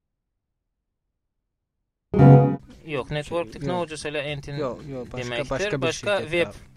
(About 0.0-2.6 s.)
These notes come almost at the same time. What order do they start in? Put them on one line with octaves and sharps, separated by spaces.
G#3 F#3 C#3 B3